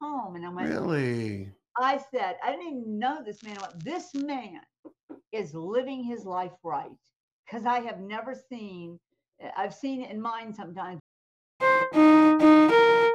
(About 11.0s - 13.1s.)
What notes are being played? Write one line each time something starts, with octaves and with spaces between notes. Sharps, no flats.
C5
D#4
D#4
A#4